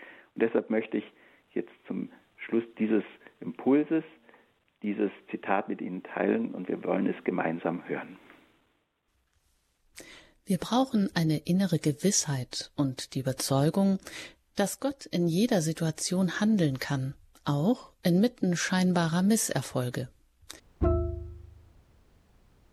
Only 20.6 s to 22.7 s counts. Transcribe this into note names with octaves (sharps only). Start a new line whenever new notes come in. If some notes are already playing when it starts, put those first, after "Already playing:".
A1 D#2 G#2 F4 E5 E6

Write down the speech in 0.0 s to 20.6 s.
Und deshalb möchte ich jetzt zum Schluss dieses Impulses dieses Zitat mit Ihnen teilen und wir wollen es gemeinsam hören. Wir brauchen eine innere Gewissheit und die Überzeugung, dass Gott in jeder Situation handeln kann, auch inmitten scheinbarer Misserfolge.